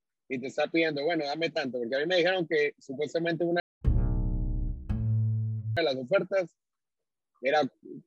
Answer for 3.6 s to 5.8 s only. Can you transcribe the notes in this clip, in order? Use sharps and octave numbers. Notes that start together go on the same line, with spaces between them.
D1 B1
A2